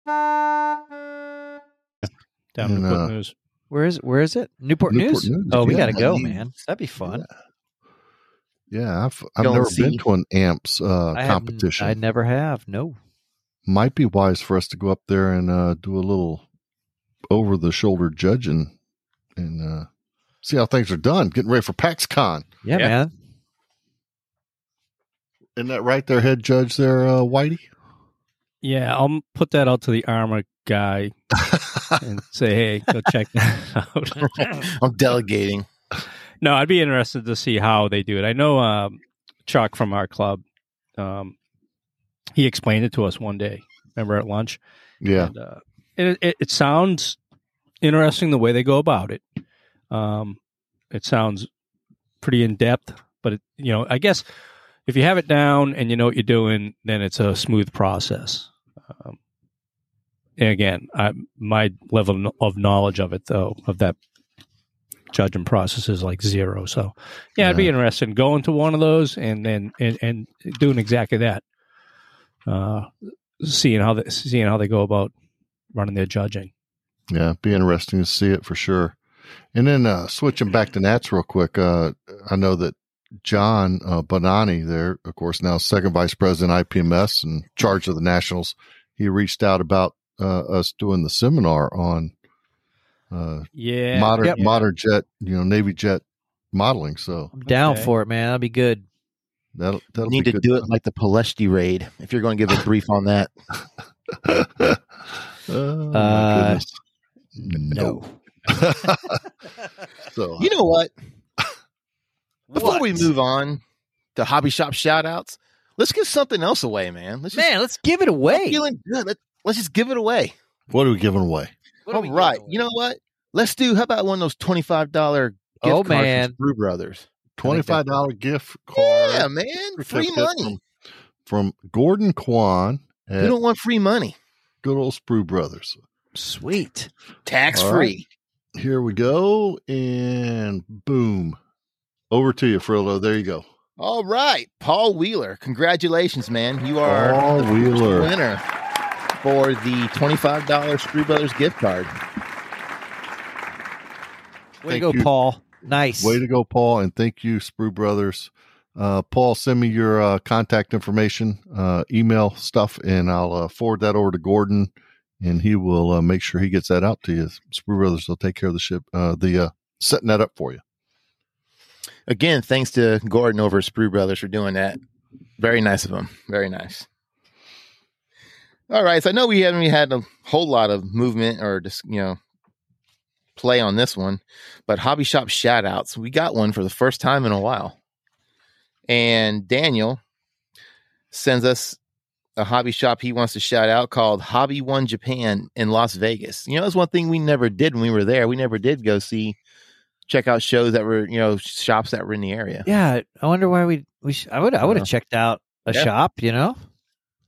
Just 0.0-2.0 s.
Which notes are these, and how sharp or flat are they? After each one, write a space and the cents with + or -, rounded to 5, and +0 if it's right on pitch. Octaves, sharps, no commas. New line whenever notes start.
D4 +35
D4 -30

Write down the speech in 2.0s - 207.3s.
is. Down And, in Newport uh, News. Where is where is it? Newport, Newport News? News, Oh, we yeah. gotta go, News. man. That'd be fun. Yeah, I've I've Go and never been to an Amps uh, I competition. Have, I never have. No. Might be wise for us to go up there and uh, do a little over the shoulder judging and uh, see how things are done. Getting ready for PAXCon. Yeah, Yeah. man. Isn't that right there, head judge there, uh, Whitey? Yeah, I'll put that out to the armor guy and say, hey, go check that out. I'm delegating. no, I'd be interested to see how they do it. I know um, Chuck from our club, um, he explained it to us one day. Remember at lunch? yeah. And, uh, it, it, it sounds interesting the way they go about it. Um, it sounds pretty in depth, but it, you know, I guess if you have it down and you know what you're doing, then it's a smooth process. Um, again, I, my level of knowledge of it, though, of that judging process is like zero. So, yeah, I'd be interested in going to one of those and then and, and doing exactly that. Uh, seeing how they, seeing how they go about running their judging. Yeah, be interesting to see it for sure. And then uh, switching back to Nats real quick, uh, I know that John uh, Bonani, there, of course, now second vice president IPMS and charge of the Nationals, he reached out about uh, us doing the seminar on uh, Yeah, modern Yep. modern jet, you know, Navy jet modeling. So I'm down Okay. for it, man. That'd be good. that'll that'll Need be to good do it like the Paleshti raid. If you're going to give a brief on that, oh, Uh, goodness. No. so you know what? Before we move on to hobby shop shout outs, let's give something else away, man. Let's just Man, let's give it I'm away. feeling good. Let, let's just give it away. what are we giving away? What are All we right. You know what? Let's do. How about one of those twenty five dollar gift Oh, cards man. from Sprue Brothers? Twenty five dollar gift card. Yeah, man, free money. from Gordon Kwan We at don't want free money. good old Sprue Brothers. Sweet. Tax All free. Here we go, and boom, over to you, Frillo. There you go. All right, Paul Wheeler. Congratulations, man. You are Paul the first Wheeler. winner for the twenty-five dollars Sprue Brothers gift card. Way Thank to go, you. Paul. Nice. Way to go, Paul, and thank you, Sprue Brothers. Uh, Paul, send me your uh, contact information, uh, email stuff, and I'll uh, forward that over to Gordon, and he will uh, make sure he gets that out to you. Sprue Brothers will take care of the ship, uh, the uh, setting that up for you. Again, thanks to Gordon over Sprue Brothers for doing that. Very nice of him. Very nice. All right, so I know we haven't had a whole lot of movement or just you know play on this one, but hobby shop shout outs. We got one for the first time in a while. And Daniel sends us a hobby shop he wants to shout out called Hobby One Japan in Las Vegas. You know, that's one thing we never did when we were there. We never did go see check out shows that were, you know, shops that were in the area. Yeah, I wonder why we we sh- I would I would have checked out a Yeah. shop, you know?